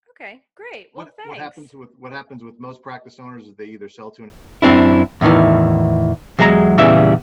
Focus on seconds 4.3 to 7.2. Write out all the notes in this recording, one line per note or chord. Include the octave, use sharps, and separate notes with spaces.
F#2 C4 D4 E4
E2 A2 C3 D#3 E3
E2 F#3 G#3 F5 A#5
E2 A#2 C#3 E3 G3 E5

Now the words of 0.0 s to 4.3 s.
Okay, great. Well, what, thanks. What happens with what happens with most practice owners is they either sell to an